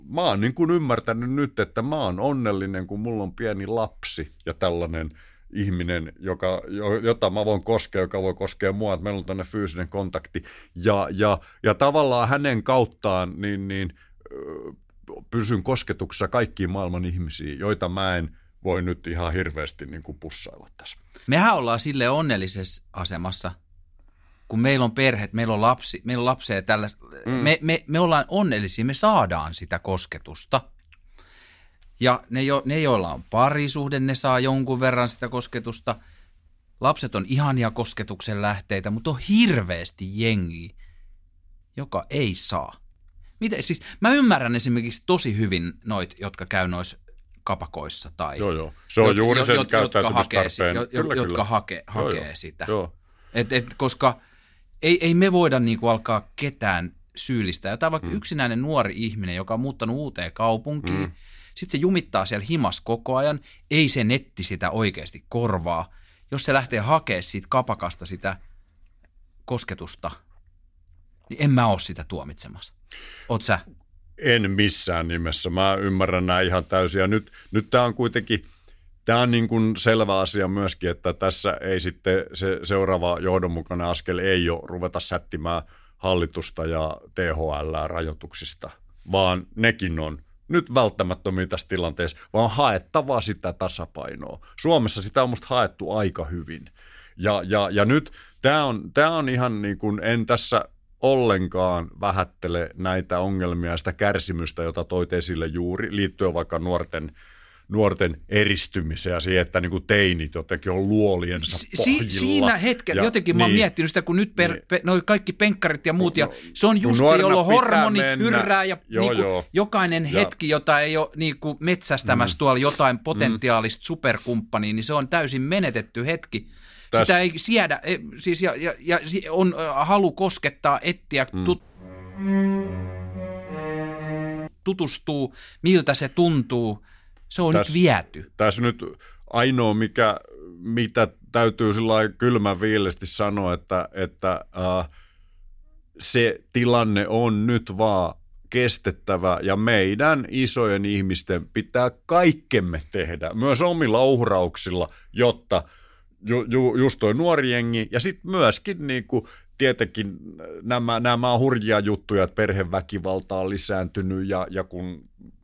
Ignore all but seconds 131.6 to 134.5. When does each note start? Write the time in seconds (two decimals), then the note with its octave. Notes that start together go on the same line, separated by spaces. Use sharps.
131.76 F#2
132.15 G3
132.63 F#2
133.12 F#3
133.49 D#3
133.96 D#3